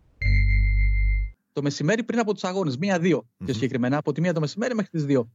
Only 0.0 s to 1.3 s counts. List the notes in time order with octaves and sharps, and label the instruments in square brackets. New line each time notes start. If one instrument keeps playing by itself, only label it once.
[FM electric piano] G1 C7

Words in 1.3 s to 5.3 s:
Το μεσημέρι πριν από τους αγώνες, μία-δύο mm-hmm. πιο συγκεκριμένα, από τη μία το μεσημέρι μέχρι τις δύο.